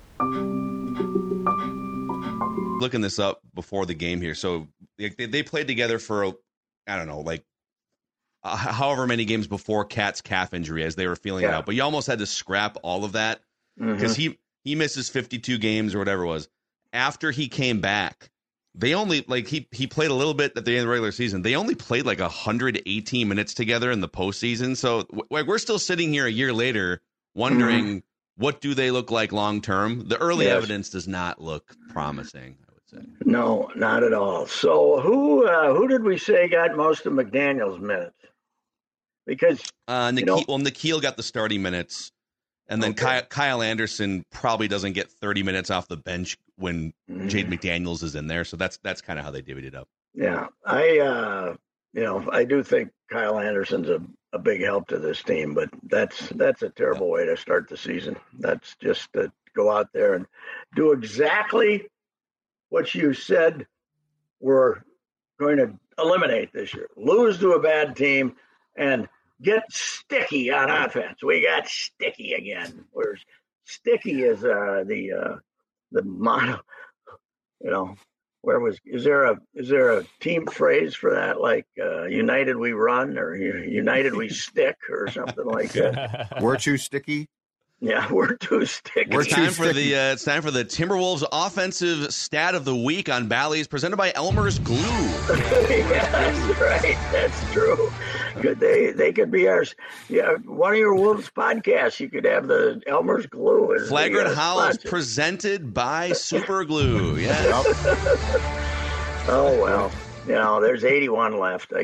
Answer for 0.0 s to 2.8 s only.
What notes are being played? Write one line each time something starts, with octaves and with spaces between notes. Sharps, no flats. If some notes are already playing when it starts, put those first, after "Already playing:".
C3 D6
G3
C3
C3
B2
F#3
F#3
F#3
G3 D6
C3
G3
C3
F#3 B5
A2
A2 C6
F#3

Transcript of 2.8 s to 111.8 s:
looking this up before the game here. So they, they played together for I don't know, like uh, however many games before KAT's calf injury as they were feeling it out. But you almost had to scrap all of that because he he misses 52 games or whatever it was. After he came back, they only like he he played a little bit at the end of the regular season. They only played like 118 minutes together in the postseason. So like we're still sitting here a year later wondering what do they look like long term. The early Yes. evidence does not look promising. I would say. No, not at all. So who uh, who did we say got most of McDaniel's minutes? Because Uh, You know- well, Nickeil got the starting minutes, and then Okay. Kyle, Kyle Anderson probably doesn't get 30 minutes off the bench when Jade McDaniels is in there. So that's that's kind of how they divvied it up. Yeah, I uh, you know I do think Kyle Anderson's a, a big help to this team, but that's that's a terrible way to start the season. That's just to go out there and do exactly what you said we're going to eliminate this year: lose to a bad team and get sticky on offense. We got sticky again. Whereas sticky is uh, the uh, the motto, you know where was is there a is there a team phrase for that like uh, united we run or united we stick or something like that We're too sticky. Yeah we're too sticky We're It's time for sticky. the uh, it's time for the Timberwolves offensive stat of the week on Bally's, presented by Elmer's Glue. yeah that's right that's true Could they they could be our yeah one of your wolves podcasts you could have the elmer's glue as the, Flagrant uh, Howls presented by Super Glue. Yes. Oh well you know there's 81 left i